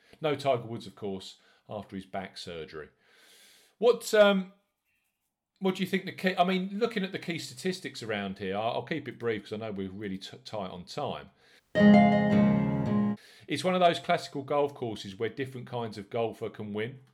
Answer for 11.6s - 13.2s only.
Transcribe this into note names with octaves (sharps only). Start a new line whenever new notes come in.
F2 C#3 G#3 D#5
F5
D#5
D#2 C#3 F3 G#3
A#2 G#3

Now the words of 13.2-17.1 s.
It's one of those classical golf courses where different kinds of golfer can win.